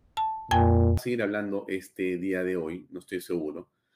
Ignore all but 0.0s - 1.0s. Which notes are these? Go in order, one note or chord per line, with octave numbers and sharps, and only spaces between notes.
A5
F2 A#2 G5 G#5